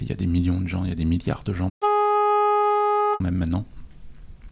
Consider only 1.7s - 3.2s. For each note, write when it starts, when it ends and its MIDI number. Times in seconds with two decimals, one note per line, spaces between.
1.83 3.13 68